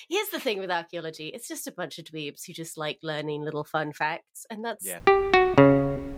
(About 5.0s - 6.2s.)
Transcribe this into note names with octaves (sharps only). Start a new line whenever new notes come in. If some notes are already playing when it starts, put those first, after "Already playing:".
G4
F#4
C#3